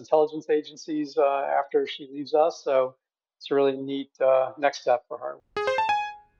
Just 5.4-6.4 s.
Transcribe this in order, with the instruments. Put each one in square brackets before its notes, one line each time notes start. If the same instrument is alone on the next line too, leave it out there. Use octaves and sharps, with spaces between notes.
[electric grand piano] G#4
C5
A5
G#5